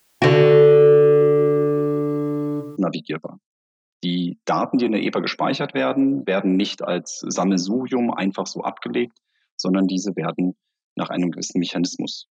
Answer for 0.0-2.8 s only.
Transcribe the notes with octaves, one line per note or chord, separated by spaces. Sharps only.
D3 F#4